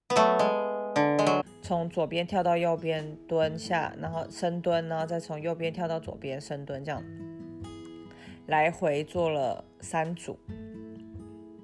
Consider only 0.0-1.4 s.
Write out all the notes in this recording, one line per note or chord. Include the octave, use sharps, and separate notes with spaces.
B3
F#3 A3
G#3
D3
G#3
F#3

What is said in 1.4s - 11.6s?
从左边跳到右边蹲下，然后深蹲，然后再从右边跳到左边深蹲，这样来回做了三组，